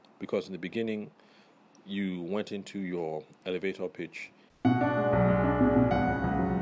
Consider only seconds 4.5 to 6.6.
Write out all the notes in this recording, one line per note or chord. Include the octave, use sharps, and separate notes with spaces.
B2 F#5
D4
G#3
B1
G#3
D4
B2
B2
C#2 F#5
C#3
C#2
F#3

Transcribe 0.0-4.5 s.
Because in the beginning, you went into your elevator pitch